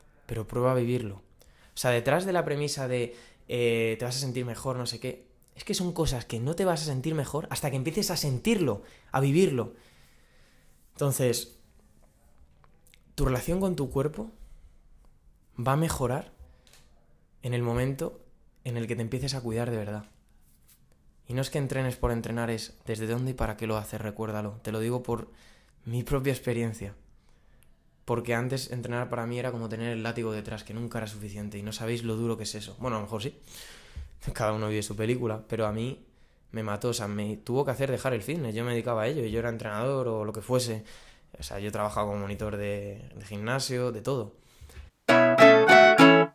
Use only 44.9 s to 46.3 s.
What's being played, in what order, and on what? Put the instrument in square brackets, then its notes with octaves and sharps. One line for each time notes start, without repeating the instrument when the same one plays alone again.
[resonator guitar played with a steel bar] B2 B3 E4 C#5 E5
[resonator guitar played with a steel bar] B2 A3 C#4 A4 [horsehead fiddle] E5
[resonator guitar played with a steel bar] A3 F#4 C#5 E5 [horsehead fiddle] F#5
[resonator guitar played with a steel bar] E3 C#4 E4 A4 C#5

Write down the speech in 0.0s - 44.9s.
pero prueba a vivirlo. O sea, detrás de la premisa de eh, te vas a sentir mejor, no sé qué, es que son cosas que no te vas a sentir mejor hasta que empieces a sentirlo, a vivirlo. Entonces, tu relación con tu cuerpo va a mejorar en el momento en el que te empieces a cuidar de verdad. Y no es que entrenes por entrenar, es desde dónde y para qué lo haces, recuérdalo. Te lo digo por mi propia experiencia. Porque antes entrenar para mí era como tener el látigo detrás, que nunca era suficiente. Y no sabéis lo duro que es eso. Bueno, a lo mejor sí. Cada uno vive su película. Pero a mí me mató. O sea, me tuvo que hacer dejar el fitness. Yo me dedicaba a ello. Y yo era entrenador o lo que fuese. O sea, yo trabajaba como monitor de, gimnasio, de todo.